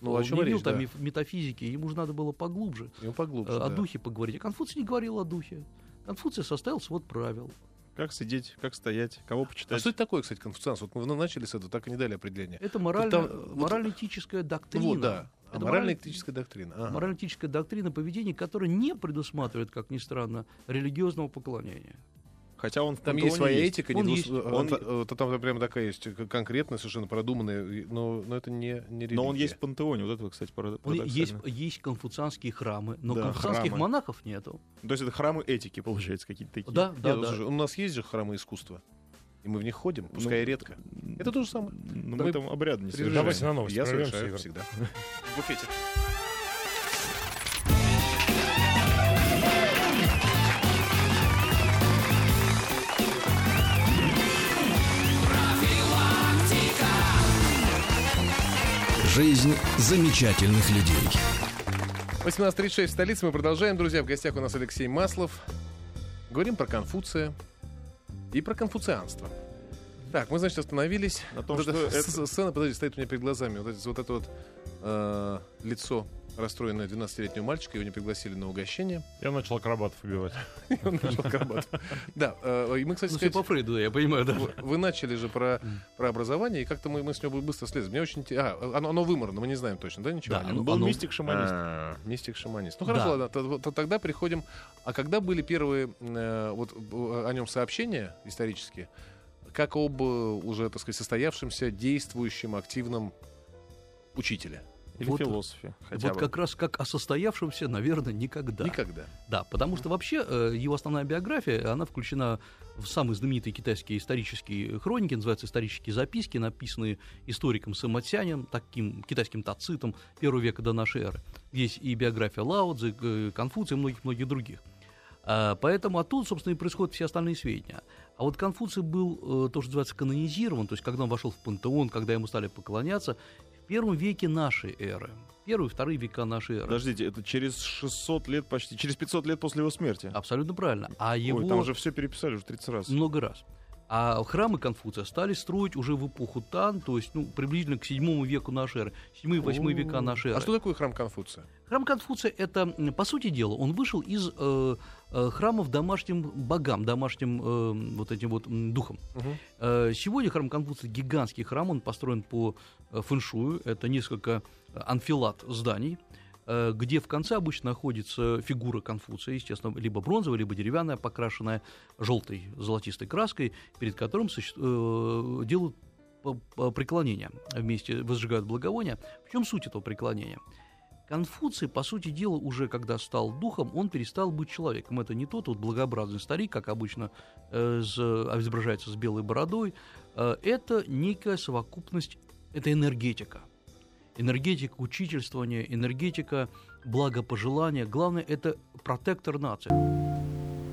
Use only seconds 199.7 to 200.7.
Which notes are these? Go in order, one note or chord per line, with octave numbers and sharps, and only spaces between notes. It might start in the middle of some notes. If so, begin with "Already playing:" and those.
Already playing: F2 D3 F3 F5